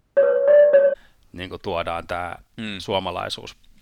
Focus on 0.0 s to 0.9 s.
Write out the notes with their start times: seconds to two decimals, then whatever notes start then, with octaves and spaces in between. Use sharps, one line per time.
0.17 C#5
0.23 B4
0.48 D5
0.73 C#5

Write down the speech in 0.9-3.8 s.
niin kun tuodaan tämä mm. suomalaisuus.